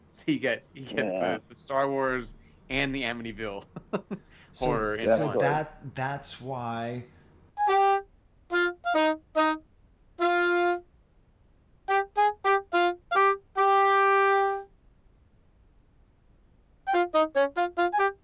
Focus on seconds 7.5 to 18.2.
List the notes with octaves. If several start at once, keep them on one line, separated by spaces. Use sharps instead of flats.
G#5
G4 G5
F4 F5
F5
D#4 D#5
D#4 D#5
F4 F5
G4 G5
G#4 G#5
G4 G5
F4 F5
F5
G4 G5
G4 G5
G5
F4 F5
D#4 D#5
C#4 C#5
F4 F5
F4 F5
G#5
G4 G5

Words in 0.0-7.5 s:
So you get you get Yeah. the, the Star Wars and the Amityville. horror in so that that's why